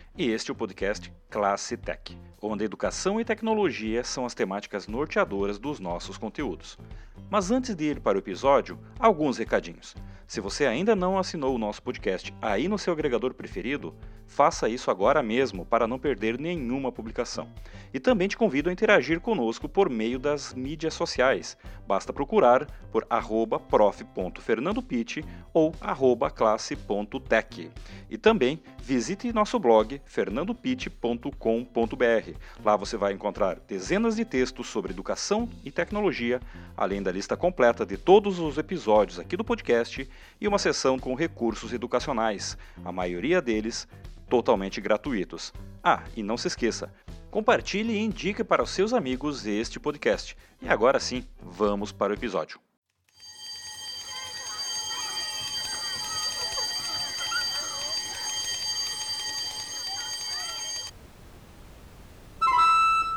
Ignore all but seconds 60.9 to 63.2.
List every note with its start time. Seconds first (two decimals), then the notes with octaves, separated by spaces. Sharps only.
62.42 E6
62.47 C6
62.52 B5
62.58 E6